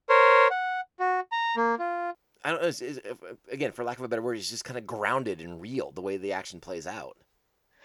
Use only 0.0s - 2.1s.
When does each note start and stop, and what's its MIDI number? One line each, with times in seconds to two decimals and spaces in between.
0.09 0.48 70
0.09 0.48 72
0.09 0.48 73
0.51 0.81 78
1.00 1.20 66
1.32 1.56 82
1.57 1.75 58
1.79 2.10 65